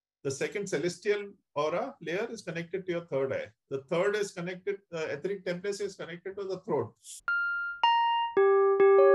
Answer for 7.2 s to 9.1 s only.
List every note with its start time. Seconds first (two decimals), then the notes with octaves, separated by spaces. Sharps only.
7.28 F6
7.83 A#5
8.37 G4
8.80 G4
8.98 C#5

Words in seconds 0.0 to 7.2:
The second celestial aura layer is connected to your third eye. The third is connected, the etheric template is connected to the throat.